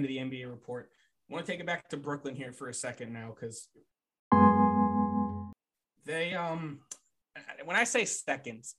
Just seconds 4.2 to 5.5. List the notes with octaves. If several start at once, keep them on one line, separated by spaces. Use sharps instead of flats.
F#2 G#3 B3 G#5 C6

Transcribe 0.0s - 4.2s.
of the NBA report. I want to take it back to Brooklyn here for a second now because